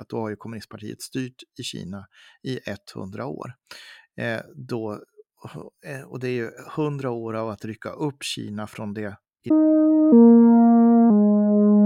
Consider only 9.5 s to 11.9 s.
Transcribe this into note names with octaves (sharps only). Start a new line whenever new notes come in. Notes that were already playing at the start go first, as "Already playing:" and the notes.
Already playing: D#4
A#3
G#3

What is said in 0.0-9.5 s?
att då har ju kommunistpartiet styrt i Kina i 100 år. Eh, då, eh, och det är ju 100 år av att rycka upp Kina från det i